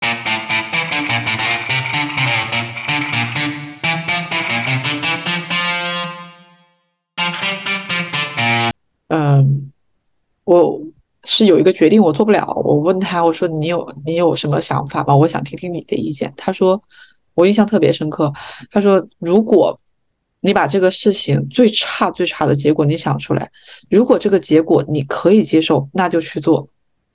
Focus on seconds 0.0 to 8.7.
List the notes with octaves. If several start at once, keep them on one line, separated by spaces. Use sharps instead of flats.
A#2
A2
A2
E3
D3
A#2
A2
A2
A#2
C3
D3
C3
A#2
A2
A#2
D3
A#2
D3
E3
F3
E3
A#2
C3
D3
E3
F3
F3
F3
G3
G3
F3
D3
A#2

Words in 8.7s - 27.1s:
嗯，我是有一个决定我做不了。我问他，我说你有你有什么想法吗？我想听听你的意见。他说，我印象特别深刻。他说，如果你把这个事情最差最差的结果你想出来，如果这个结果你可以接受，那就去做。